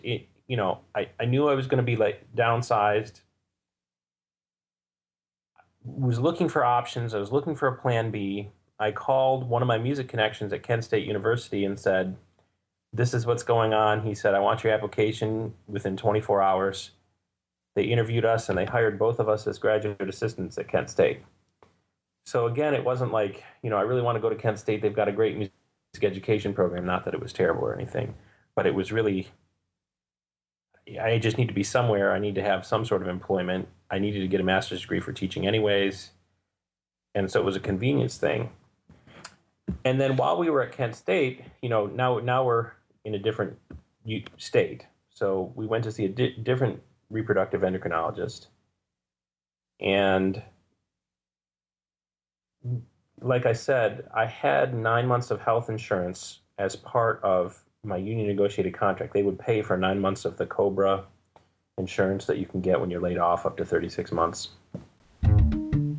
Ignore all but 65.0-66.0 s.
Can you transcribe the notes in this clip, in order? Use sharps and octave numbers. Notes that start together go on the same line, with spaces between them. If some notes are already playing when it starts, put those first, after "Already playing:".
E2 G#2
D2
D#4
D3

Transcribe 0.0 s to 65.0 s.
In, you know, I, I knew I was going to be like downsized. Was looking for options. I was looking for a plan B. I called one of my music connections at Kent State University and said, This is what's going on. He said, I want your application within 24 hours. They interviewed us and they hired both of us as graduate assistants at Kent State. So again, it wasn't like, you know, I really want to go to Kent State. They've got a great music education program. Not that it was terrible or anything, but it was really, I just need to be somewhere. I need to have some sort of employment. I needed to get a master's degree for teaching, anyways. And so it was a convenience thing. And then while we were at Kent State, you know, now now we're in a different state. So we went to see a di- different reproductive endocrinologist, and like I said, I had nine months of health insurance as part of my union negotiated contract. They would pay for nine months of the COBRA insurance that you can get when you're laid off up to 36 months.